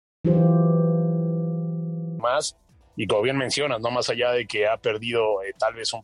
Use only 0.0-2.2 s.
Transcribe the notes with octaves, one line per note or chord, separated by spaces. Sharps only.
E3 F#3 F4 G4 C5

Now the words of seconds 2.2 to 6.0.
más. Y como bien mencionas, no más allá de que ha perdido eh, tal vez un